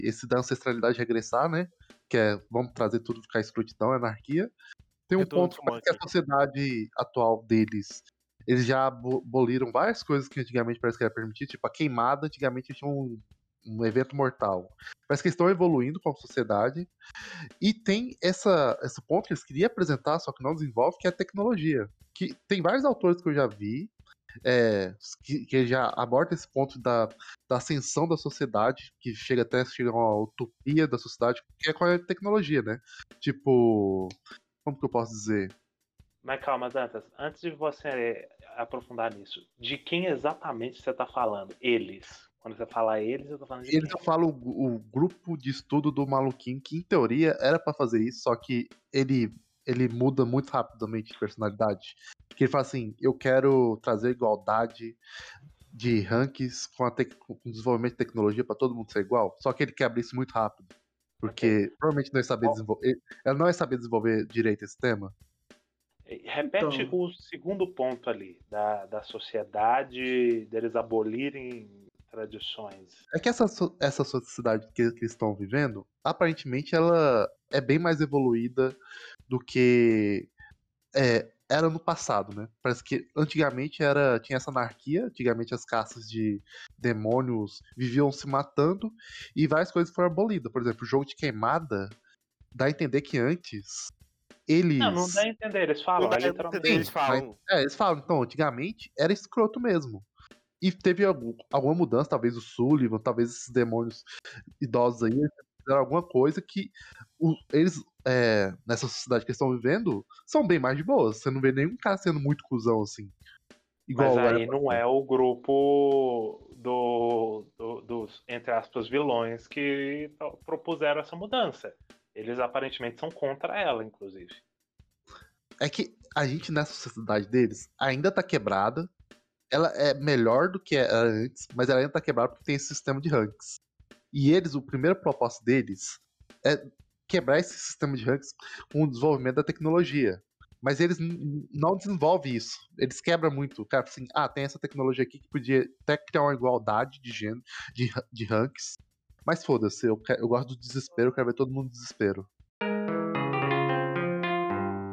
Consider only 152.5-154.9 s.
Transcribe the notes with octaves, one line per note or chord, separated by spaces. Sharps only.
G#3 A#4
E3
C#3 G#4
G4
C#3
F4
C4
F3
F4
G2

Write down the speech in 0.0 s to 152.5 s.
Esse da ancestralidade regressar, né? Que é vamos trazer tudo ficar escrotidão, anarquia. Tem um ponto que a sociedade atual deles. Eles já abo- aboliram várias coisas que antigamente parece que era permitido, tipo a queimada, antigamente tinha um, um evento mortal. Parece que estão evoluindo como sociedade. E tem essa, esse ponto que eles queriam apresentar, só que não desenvolve, que é a tecnologia. Que tem vários autores que eu já vi é, que, que já aborda esse ponto da, da ascensão da sociedade, que chega até chega a uma utopia da sociedade, que é com a tecnologia, né? Tipo. Como que eu posso dizer? Mas calma, Dantas, antes de você aprofundar nisso, de quem exatamente você está falando? Eles. Quando você fala eles, eu tô falando de Eles quem? eu falo o, o grupo de estudo do maluquinho, que em teoria era pra fazer isso, só que ele, ele muda muito rapidamente de personalidade. Porque ele fala assim: eu quero trazer igualdade de rankings com, a tec- com o desenvolvimento de tecnologia pra todo mundo ser igual. Só que ele quer abrir isso muito rápido. Porque provavelmente não é saber desenvolver. Ela não é saber desenvolver direito esse tema. Repete Então. o segundo ponto ali, da, da sociedade, deles abolirem tradições. É que essa, essa sociedade que, eles estão vivendo, aparentemente ela é bem mais evoluída do que é, era no passado, né? Parece que antigamente era tinha essa anarquia, antigamente as caças de demônios viviam se matando e várias coisas foram abolidas. Por exemplo, o jogo de queimada dá a entender que antes eles Não, não dá a entender, eles falam, Não dá é literalmente. entender, eles falam. É, eles falam, então, antigamente era escroto mesmo. E teve algum- alguma mudança, talvez o Sullivan, talvez esses demônios idosos aí, fizeram alguma coisa que o- eles, é, nessa sociedade que eles estão vivendo, são bem mais de boas. Você não vê nenhum cara sendo muito cuzão assim. Igual Mas aí não é o grupo do, do- dos, entre aspas, vilões que propuseram essa mudança. Eles aparentemente são contra ela, inclusive. É que a gente nessa sociedade deles ainda tá quebrada. Ela é melhor do que era antes, mas ela ainda tá quebrada porque tem esse sistema de ranks. E eles, o primeiro propósito deles é quebrar esse sistema de ranks com o desenvolvimento da tecnologia. Mas eles não desenvolvem isso. Eles quebram muito. Cara, assim, ah, tem essa tecnologia aqui que podia até criar uma igualdade de gênero, de, de ranks. Mas foda-se, eu, que- eu gosto do desespero, eu quero ver todo mundo desespero.